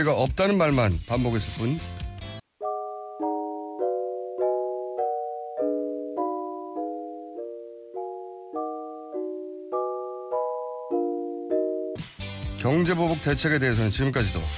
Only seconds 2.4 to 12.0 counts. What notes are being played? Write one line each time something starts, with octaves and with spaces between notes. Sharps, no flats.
G#4 D#5 F#5 D6
D#4 G#4 D5 F#5 A#5
F#4 B4 D5 F5
F#4 B4 D#5 G#5
A#4 D5 F#5
D4 G#4 B4 D#5
D#4 F#4 D5 F5 B5
D#4 G#4 B4 F5
F4 A#4 D5
F#4 A#4 F5 G#5
D#4 A#4 D#5 F#5 D6
D#4 F#4 D5
F#4 B4 D#5 G#5 D6
B4 D#5 G#5 B5
D4 F4 A#4 F5
D#4 F#4 A#4 D#5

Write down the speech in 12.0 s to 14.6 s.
경제보복 대책에 대해서는 지금까지도